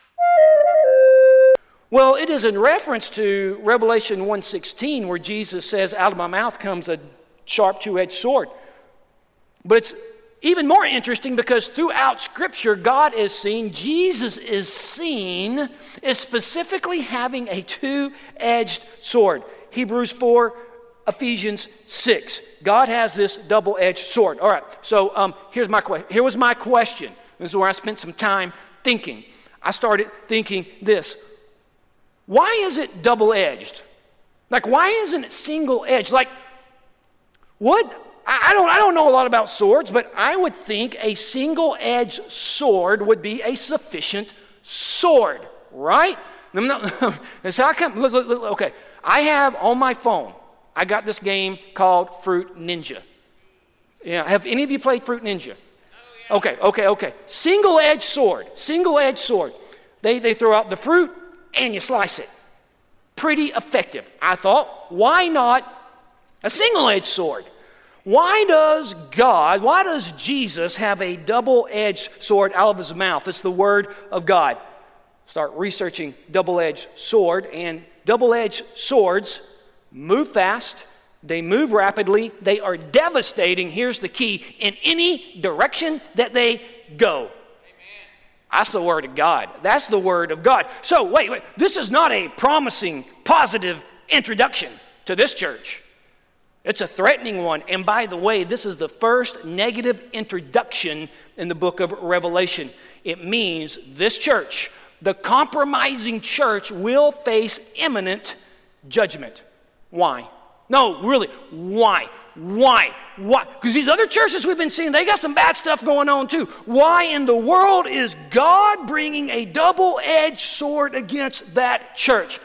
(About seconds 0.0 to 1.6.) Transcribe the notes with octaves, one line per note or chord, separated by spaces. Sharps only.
F5
D#5
D5
F5
D#5
C5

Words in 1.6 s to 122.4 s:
Well, it is in reference to Revelation 1:16 where Jesus says, "Out of my mouth comes a sharp two-edged sword." But it's even more interesting because throughout Scripture, God is seen, Jesus is seen as specifically having a two edged sword. Hebrews 4, Ephesians 6. God has this double edged sword. All right, so um, here's my question. Here was my question. This is where I spent some time thinking. I started thinking this why is it double edged? Like, why isn't it single edged? Like, what? I don't, I don't know a lot about swords, but I would think a single edged sword would be a sufficient sword, right? That's how I come. Look, look, look, okay, I have on my phone, I got this game called Fruit Ninja. Yeah, have any of you played Fruit Ninja? Okay, okay, okay. Single edged sword, single edged sword. They, they throw out the fruit and you slice it. Pretty effective. I thought, why not a single edged sword? Why does God, why does Jesus have a double edged sword out of his mouth? It's the word of God. Start researching double edged sword, and double edged swords move fast, they move rapidly, they are devastating. Here's the key in any direction that they go. That's the Word of God. That's the Word of God. So, wait, wait. This is not a promising, positive introduction to this church. It's a threatening one. And by the way, this is the first negative introduction in the book of Revelation. It means this church, the compromising church, will face imminent judgment. Why? No, really, why? Why? Why? Because these other churches we've been seeing, they got some bad stuff going on too. Why in the world is God bringing a double edged sword against that church?